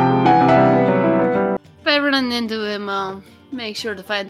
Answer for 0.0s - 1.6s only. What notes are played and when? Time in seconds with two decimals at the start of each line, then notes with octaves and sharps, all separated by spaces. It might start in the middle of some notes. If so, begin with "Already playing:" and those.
Already playing: C3 F3 G5 A5
0.09 G#3
0.25 E3 F#5 G#5
0.41 C3
0.48 E5 F#5
0.56 G3
0.73 B3
0.88 F#3
1.03 E4
1.19 B3
1.35 G3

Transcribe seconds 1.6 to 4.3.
If I run into him, I'll make sure to find